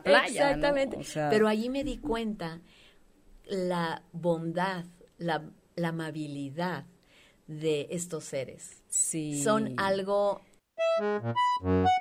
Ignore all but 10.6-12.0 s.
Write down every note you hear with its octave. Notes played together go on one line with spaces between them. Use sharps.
E5
G#3
A#2
B5
F#2
F#5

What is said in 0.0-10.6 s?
playa. ¿no? Exactamente. O sea, Pero allí me di cuenta la bondad, la, la amabilidad de estos seres. Sí. Son algo